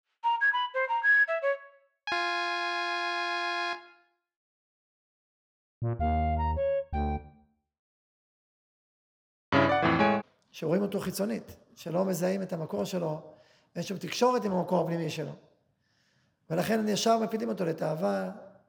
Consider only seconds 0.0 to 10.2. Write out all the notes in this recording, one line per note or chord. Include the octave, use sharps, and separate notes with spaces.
A#5
G#6
B5
C5
A#5
G#6
E5
C#5
F4 G#5
A#2
D#2 F5
A#5
C#5
D2 G5
G2 C#3 C#4 E4
D5 F#5
F2 A2 E3
A2 G#3 C#5 G#5 D7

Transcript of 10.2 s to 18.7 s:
שרואים אותו חיצונית, שלא מזהים את המקור שלו, ואין שום תקשורת עם המקור הפנימי שלו. ולכן ישר מפילים אותו לתאווה,